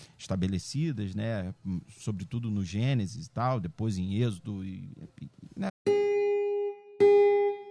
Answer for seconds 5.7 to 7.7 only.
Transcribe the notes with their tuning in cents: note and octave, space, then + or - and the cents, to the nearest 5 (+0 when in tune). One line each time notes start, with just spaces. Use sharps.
G#4 -30
G#4 -35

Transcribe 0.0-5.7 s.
estabelecidas, né? sobretudo no Gênesis e tal, depois em Êxodo, e, né?